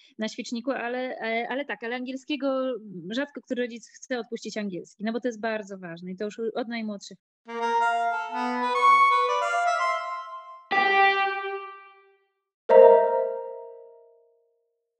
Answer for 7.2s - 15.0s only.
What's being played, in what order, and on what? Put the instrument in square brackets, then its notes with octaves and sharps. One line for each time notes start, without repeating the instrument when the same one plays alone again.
[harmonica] A#3
A#4
F5
A4
B3
B4
C#6
B4
D5
F5
E5
C6
[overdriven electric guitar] G4
[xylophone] A#4 C5 D#5 E5 A#5